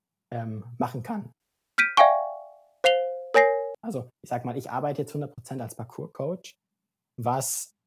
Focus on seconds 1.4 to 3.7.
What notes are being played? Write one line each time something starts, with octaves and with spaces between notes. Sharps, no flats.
F6 G6 B6 D7 D#7
D5 E5 F5 G5 G#5 C#6
C5 F5 C7 F7 G7
A#4 C#5 G#5 A#6 C7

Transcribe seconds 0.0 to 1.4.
ähm, machen kann.